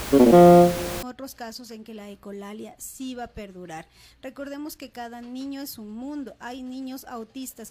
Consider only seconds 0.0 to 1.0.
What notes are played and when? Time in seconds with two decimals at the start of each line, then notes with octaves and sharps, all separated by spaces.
0.13 C#3
0.19 B2
0.26 A#2
0.32 F3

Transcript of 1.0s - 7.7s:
otros casos en que la ecolalia sí va a perdurar. Recordemos que cada niño es un mundo. Hay niños autistas